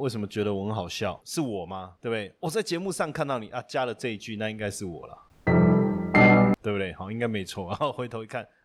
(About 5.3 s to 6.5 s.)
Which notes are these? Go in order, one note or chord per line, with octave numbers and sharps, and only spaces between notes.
F1 F2 C3 D#3 G3 B6
B1 B2 G3 D4 C7